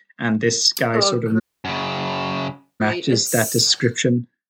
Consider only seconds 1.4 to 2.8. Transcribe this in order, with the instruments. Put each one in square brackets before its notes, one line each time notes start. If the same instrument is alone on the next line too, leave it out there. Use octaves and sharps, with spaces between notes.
[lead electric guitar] F#2 C#3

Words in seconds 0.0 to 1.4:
and this guy Oh, sort of great.